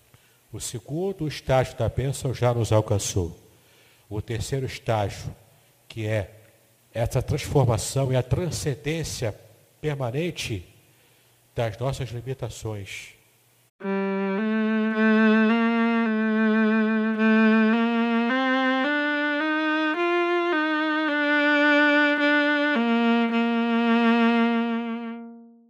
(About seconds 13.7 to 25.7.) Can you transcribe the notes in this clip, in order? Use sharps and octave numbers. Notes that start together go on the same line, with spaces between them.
G3
A3
A3
A#3
A3
A3
A#3
C4
D4
D#4
F4
D#4
D4
D4
A#3
A#3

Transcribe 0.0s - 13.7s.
o segundo estágio da bênção já nos alcançou. O terceiro estágio, que é essa transformação e a transcendência permanente das nossas limitações,